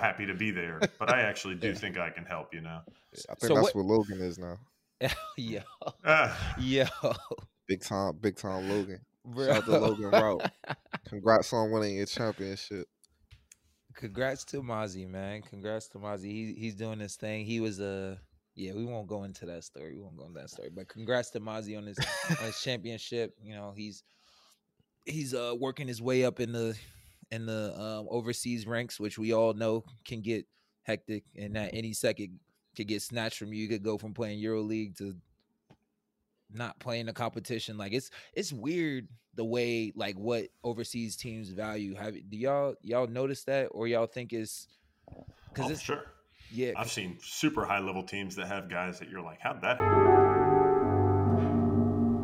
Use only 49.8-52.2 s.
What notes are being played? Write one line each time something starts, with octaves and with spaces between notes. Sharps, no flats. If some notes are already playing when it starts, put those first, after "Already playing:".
Already playing: G1 G#4 A4
G2 G4
F#4
G4
D3
G1
A#1
A#1